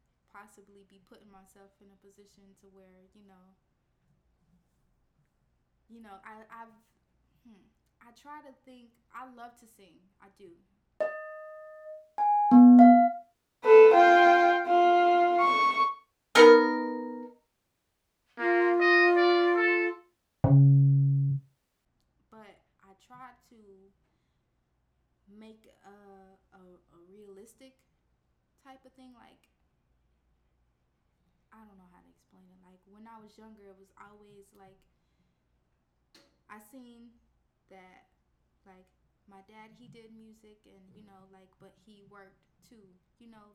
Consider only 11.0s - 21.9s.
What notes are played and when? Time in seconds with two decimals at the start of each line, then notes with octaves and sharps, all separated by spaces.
11.01 D#5
12.18 G#5
12.51 B3
12.79 F5
13.64 A4 B4
13.94 F4 G5
14.67 F4
15.41 C#6
16.35 B3 D#4 A#4
18.39 A#3 F4
18.80 D#5
19.16 D5
19.56 A4
20.44 C#3